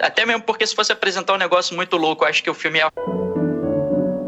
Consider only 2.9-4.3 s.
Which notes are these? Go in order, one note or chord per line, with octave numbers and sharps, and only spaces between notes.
B4
F#2 A4
E3 B3 D4
D2 C#5
C#3 F#3 B3 D4